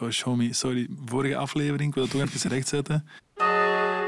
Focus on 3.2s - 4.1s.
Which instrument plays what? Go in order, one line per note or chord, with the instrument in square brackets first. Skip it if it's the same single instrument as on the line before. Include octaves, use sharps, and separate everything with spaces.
[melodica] F#3 F#4 A5 [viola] G#4 [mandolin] D#5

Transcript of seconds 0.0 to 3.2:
Josh, homie, sorry, vorige aflevering, ik wil het toch even rechtzetten.